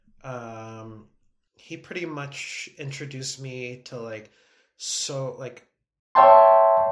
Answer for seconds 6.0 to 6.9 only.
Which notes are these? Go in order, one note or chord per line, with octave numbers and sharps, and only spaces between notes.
C#5 E5 G5 A5 C6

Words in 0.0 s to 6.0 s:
um he pretty much introduced me to like so like